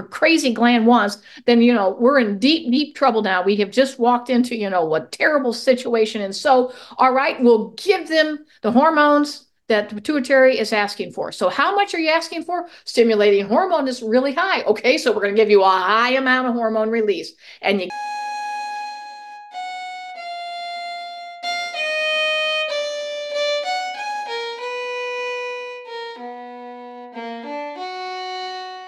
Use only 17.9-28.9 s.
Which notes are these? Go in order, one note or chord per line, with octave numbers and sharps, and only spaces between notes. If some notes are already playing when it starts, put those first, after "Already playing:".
Already playing: G#5
F#5
F5
F5
D#5
D5
D5
F#5
G#5
A#4
B4
A#4
B3
A#3
D4
F#4